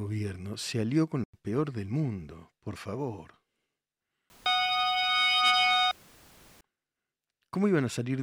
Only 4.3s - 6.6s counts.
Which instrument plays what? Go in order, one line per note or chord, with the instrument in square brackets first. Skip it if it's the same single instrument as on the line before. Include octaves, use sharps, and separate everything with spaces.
[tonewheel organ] F#5 D#6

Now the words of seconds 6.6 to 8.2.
¿Cómo iban a salir